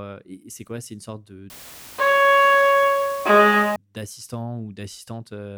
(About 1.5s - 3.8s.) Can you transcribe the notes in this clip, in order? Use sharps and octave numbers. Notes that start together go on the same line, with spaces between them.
C#5
G#3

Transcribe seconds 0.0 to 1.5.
Euh, c'est quoi? C'est une sorte